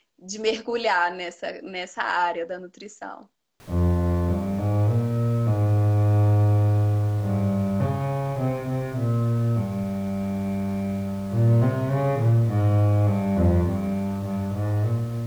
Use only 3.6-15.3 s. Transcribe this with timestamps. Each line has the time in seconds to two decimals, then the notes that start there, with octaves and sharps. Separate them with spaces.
3.70 F2
4.28 G2
4.59 G#2
4.87 A#2
5.47 G#2
7.21 G2
7.80 C#3
8.39 C3
8.68 C3
8.97 A#2
9.57 G2
11.32 A#2
11.62 C3
11.91 C#3
12.20 A#2
12.49 G#2
13.07 G2
13.37 F2
13.67 G2
14.25 G2
14.54 G#2
14.84 A#2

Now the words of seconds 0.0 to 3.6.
de mergulhar nessa, nessa área da nutrição